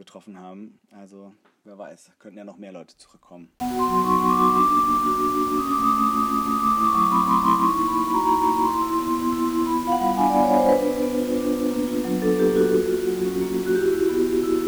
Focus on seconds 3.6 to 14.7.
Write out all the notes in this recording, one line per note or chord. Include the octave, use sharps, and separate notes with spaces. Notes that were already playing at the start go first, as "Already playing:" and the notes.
Already playing: B3 F#5
F#4
C6
F#3
D#4 C#6
B3
D6
F#4
D4 D6
A#3
A#3
F#4
D4
A#3
C#4 D#6
A3 D6
D#6
A3
F4
C#4
A3
D#6
A3 D6
E4 D6
C#6
F#3
C4 B5
A3 C6
E4 C6
D#4 C#6
A#3
B5
A#3
F#4 A#5
D#4
A#3
E4 C6
E4
B3
B3
E4
E4
B3 B5
F4 F5
F#5
G3
D4 G#5
B3 D5
C#5
F4 C5
D4 B4
B3
B3
F4
D4
B3
A#3
F4
F#3
D4 A4
A#3 G4
F4 F#4
A#3
F4
F#3
C#4
A#3
F4
F#4
E4 G4
E4
B3
B3
E4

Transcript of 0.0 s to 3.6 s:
getroffen haben. Also, wer weiß, könnten ja noch mehr Leute zurückkommen.